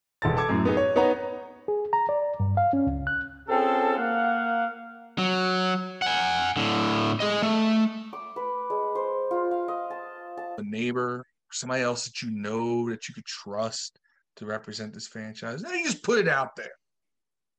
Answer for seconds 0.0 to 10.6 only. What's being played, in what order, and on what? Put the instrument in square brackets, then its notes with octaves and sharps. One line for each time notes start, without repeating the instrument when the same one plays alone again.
[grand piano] E1 A4 A6
A4 A5 D6 G#6
F#2 A2
B3 D#4 G#4
C#5
B3 D#4 C#5 F#5 A#5
[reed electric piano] G#4
A#5
D5
G2
F5
C#4
C#2
F#6
[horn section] C4 C#4 F4 G#4 A4
A#3 F5 F#5
[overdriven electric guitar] F#3
F#5 G#5
A2 D3
G#4 D#5
A3
[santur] D6
B4
G#3
C5
F4
F5
D#5
A5
A5